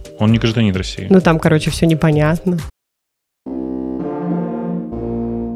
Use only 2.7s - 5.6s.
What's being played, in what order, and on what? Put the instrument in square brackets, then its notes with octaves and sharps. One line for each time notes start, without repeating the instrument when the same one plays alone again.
[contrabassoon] C2
[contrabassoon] D3 [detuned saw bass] F3
[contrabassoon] D#2
[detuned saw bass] A#1 [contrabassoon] A#2